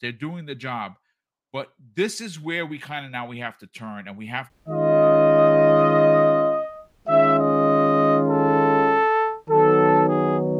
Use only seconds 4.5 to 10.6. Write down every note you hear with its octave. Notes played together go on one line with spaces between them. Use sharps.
D#3 G#3 C#4 F4 D#5
D#3 G#3 C#4 F4 E5
D#5
A4
D#3 F#3 B3 D#4 A4
G#4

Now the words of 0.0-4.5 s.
They're doing the job. But this is where we kind of now we have to turn and we have